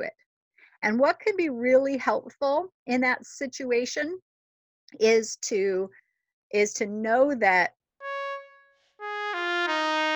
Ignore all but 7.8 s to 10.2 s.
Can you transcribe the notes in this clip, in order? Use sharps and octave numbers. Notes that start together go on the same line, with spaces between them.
C#5
G#4
F4
D#4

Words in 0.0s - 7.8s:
it. And what can be really helpful in that situation is to is to know that